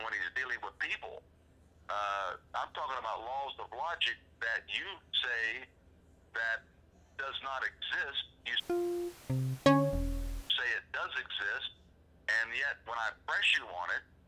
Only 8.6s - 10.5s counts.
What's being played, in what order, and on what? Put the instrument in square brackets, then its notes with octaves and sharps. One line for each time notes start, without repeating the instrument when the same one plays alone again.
[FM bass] F4
C3
[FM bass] D3 [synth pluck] C#4 C#5
[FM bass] E1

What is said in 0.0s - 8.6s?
when He's dealing with people. Uh, I'm talking about laws of logic that you say that does not exist. You